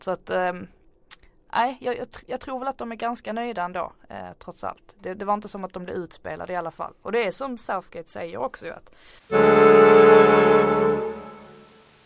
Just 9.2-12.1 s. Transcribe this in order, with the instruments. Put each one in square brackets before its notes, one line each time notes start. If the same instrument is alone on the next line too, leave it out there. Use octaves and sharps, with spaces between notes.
[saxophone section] D2 F#3 G#3 A4